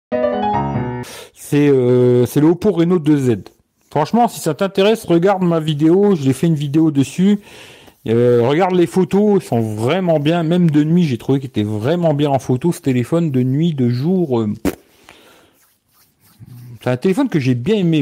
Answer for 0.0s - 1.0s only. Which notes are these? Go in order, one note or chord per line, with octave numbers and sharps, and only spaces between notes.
B3 D#5
D5
G#3 F#5
G#5
C#2 A#5
B2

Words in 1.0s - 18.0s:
C'est, euh, c'est le Oppo Reno 2Z. Franchement, si ça t'intéresse, regarde ma vidéo, j'ai fait une vidéo dessus. Euh, regarde les photos, ils sont vraiment bien. Même de nuit, j'ai trouvé qu'il était vraiment bien en photo ce téléphone. De nuit, de jour. Euh, c'est un téléphone que j'ai bien aimé.